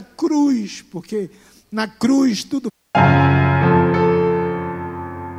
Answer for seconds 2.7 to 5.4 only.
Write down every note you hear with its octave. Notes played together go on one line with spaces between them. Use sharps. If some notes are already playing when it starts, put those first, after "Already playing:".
F#2 C#3 F3 F5 G#5
F2 F3 A4
A4